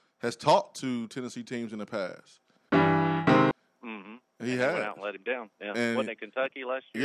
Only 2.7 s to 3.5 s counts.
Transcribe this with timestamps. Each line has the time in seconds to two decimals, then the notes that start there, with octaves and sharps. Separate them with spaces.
2.72 G2 E3 G3
3.27 C3 D#3 G#3 C4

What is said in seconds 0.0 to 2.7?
has talked to Tennessee teams in the past.